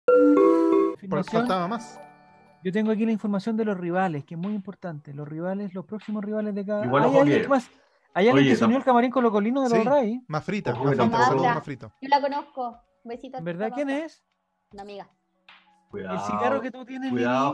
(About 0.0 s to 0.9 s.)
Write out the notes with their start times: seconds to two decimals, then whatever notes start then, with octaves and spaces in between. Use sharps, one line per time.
0.08 B4
0.14 D4
0.37 E4 G4
0.72 G4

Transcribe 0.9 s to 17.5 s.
Por faltaba más. Yo tengo aquí la información de los rivales, que es muy importante. Los rivales, los próximos rivales de cada. Igual, ¿Hay alguien que- más? ¿Hay alguien Oye, que se unió al camarín con los colinos de los Sí. Ray? Más frita, más frita, frito. Yo la conozco. Besitos. ¿Verdad quién es? Una amiga. Cuidado. El cigarro que tú tienes, Cuidado.